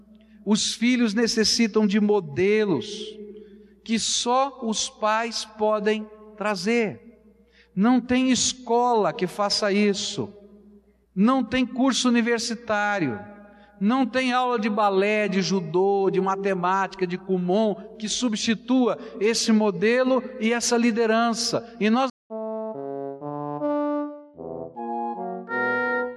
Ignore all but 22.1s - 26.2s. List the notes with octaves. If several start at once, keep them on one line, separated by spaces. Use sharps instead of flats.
A3
C#3
D3
D4
E2 C3
A#3 F4 G#5
F#3 A#3
A#2 G#3 B3 F#4 A#4
C#2 B4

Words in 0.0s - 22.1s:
os filhos necessitam de modelos que só os pais podem trazer. Não tem escola que faça isso, não tem curso universitário não tem aula de balé, de judô, de matemática, de kumon que substitua esse modelo e essa liderança. E nós